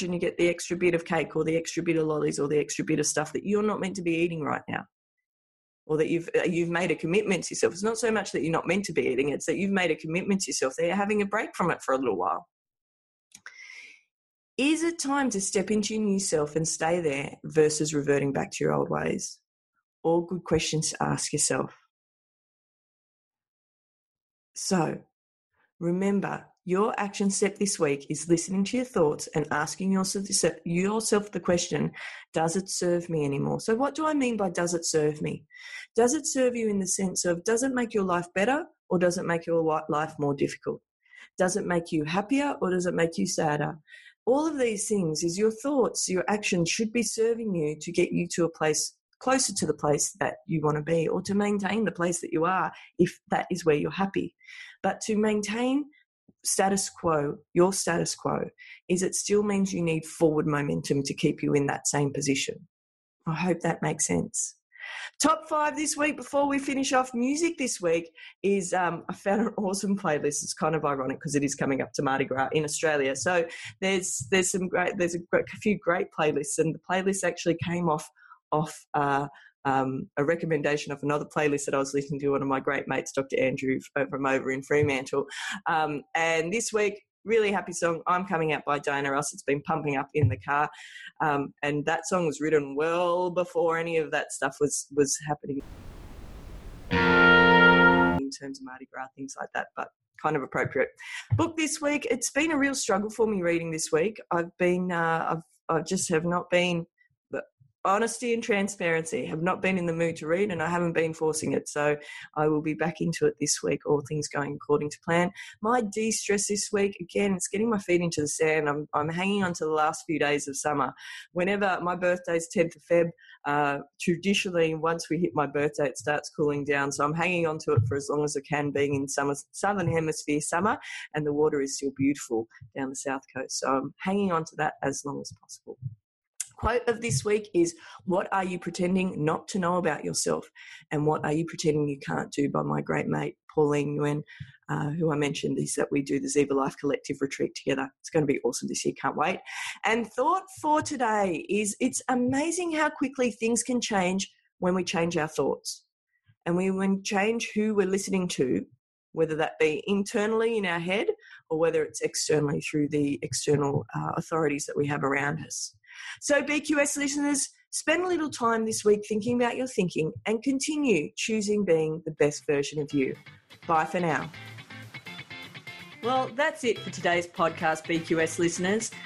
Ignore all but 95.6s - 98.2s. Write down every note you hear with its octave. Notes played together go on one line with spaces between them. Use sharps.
F2 A#4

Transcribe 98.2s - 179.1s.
in terms of Mardi Gras, things like that. But kind of appropriate. Book this week. It's been a real struggle for me reading this week. I've been, uh, I've, I just have not been honesty and transparency. Have not been in the mood to read, and I haven't been forcing it. So I will be back into it this week, all things going according to plan. My de stress this week, again, it's getting my feet into the sand. I'm, I'm hanging on to the last few days of summer. Whenever my birthday is 10th of Feb, uh, traditionally, once we hit my birthday, it starts cooling down. So I'm hanging on to it for as long as I can, being in summer, southern hemisphere summer, and the water is still beautiful down the south coast. So I'm hanging on to that as long as possible quote of this week is What are you pretending not to know about yourself? And what are you pretending you can't do? by my great mate, Pauline Nguyen, uh, who I mentioned, is that we do the Ziva Life Collective retreat together. It's going to be awesome this year. Can't wait. And thought for today is it's amazing how quickly things can change when we change our thoughts. And we when change who we're listening to, whether that be internally in our head or whether it's externally through the external uh, authorities that we have around us. So, BQS listeners, spend a little time this week thinking about your thinking and continue choosing being the best version of you. Bye for now. Well, that's it for today's podcast, BQS listeners.